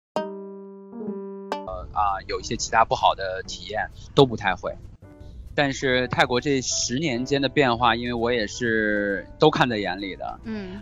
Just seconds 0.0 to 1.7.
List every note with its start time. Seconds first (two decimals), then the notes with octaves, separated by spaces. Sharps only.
0.16 G3 D#4
0.92 A#3
1.00 G#3
1.07 G3
1.52 D4